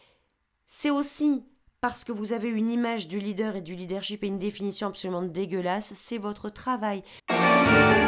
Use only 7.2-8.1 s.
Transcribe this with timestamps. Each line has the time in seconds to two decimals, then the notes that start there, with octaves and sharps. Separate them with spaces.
7.30 F3 A#3 E4 F#4 G4
7.43 D3 C#4 D5
7.66 D#2 A2 A3 D4 F#4 G4 A#4
7.91 G#4 A5